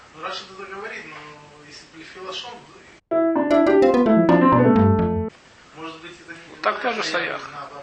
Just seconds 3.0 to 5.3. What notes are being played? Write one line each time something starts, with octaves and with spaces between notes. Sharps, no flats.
E4
D4
D4 E4
D4 G4
C4 F4
B3
A3 E4
F3
F3 D4
C4
B2 D4
B3
A3
G2
F2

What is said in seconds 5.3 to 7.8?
может быть, это не... Ну, так тоже а саях.